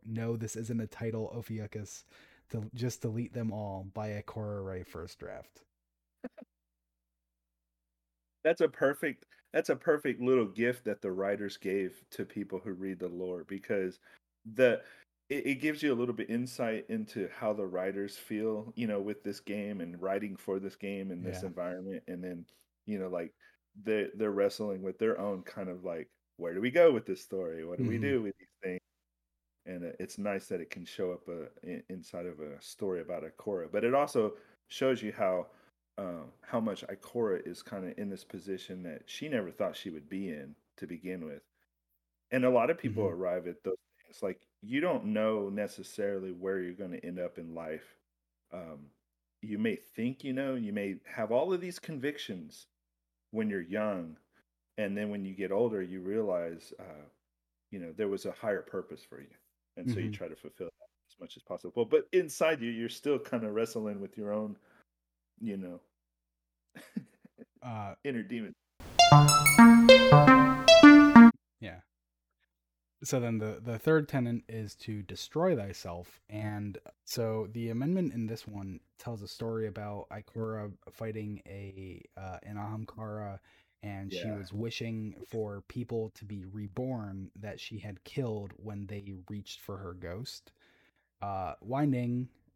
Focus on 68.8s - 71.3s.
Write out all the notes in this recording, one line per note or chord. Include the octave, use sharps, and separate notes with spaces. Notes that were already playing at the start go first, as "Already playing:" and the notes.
F5
D3
E6
C#7
A#3
C5
D3
C4
E5
D4
A#3